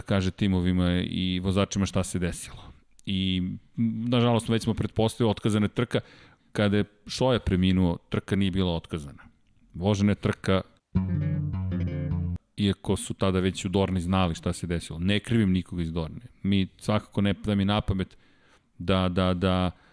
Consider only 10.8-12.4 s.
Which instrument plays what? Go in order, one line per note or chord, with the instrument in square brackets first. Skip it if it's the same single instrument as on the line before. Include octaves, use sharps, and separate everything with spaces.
[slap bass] F#2 F#3
F3
D3
E3 F#3
F#2
F#2
F2 F3
E3
D3 D#3 F3
F2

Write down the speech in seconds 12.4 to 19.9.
iako su tada već u Dorni znali šta se desilo. Ne krivim nikoga iz Dorne. Mi svakako ne da mi na pamet da, da, da,